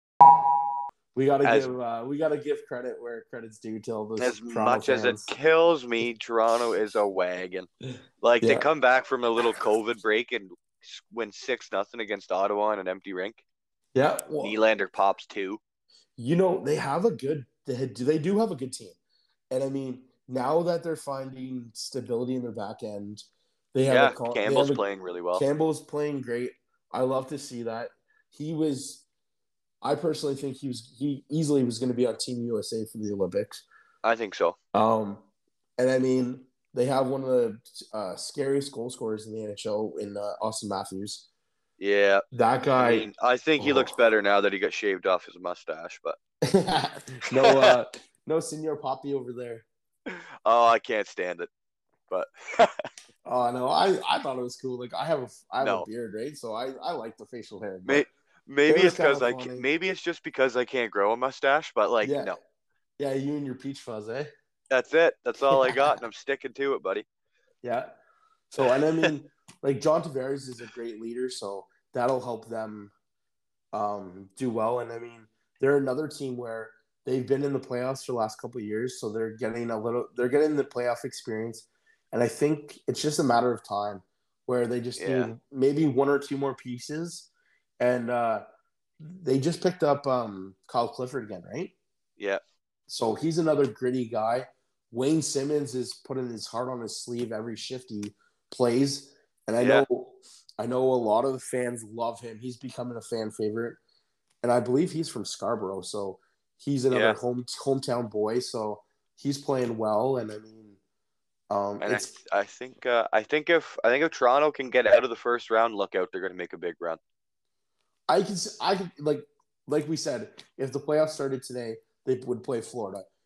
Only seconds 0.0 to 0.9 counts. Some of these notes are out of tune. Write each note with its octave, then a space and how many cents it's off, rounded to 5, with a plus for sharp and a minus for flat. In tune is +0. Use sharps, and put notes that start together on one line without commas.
G#5 -20 B5 -40